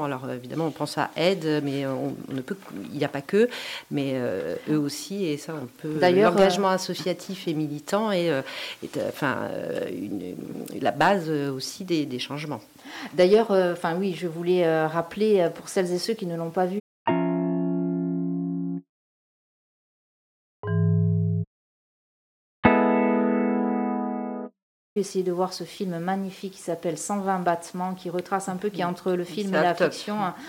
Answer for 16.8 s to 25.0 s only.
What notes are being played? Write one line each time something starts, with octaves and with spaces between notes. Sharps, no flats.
F3 C#4 F4 E5 A#5
G#2 E3
G#3 B3 E4 A4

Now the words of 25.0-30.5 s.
essayer de voir ce film magnifique qui s'appelle 120 battements, qui retrace un peu, qui est entre le film et la fiction.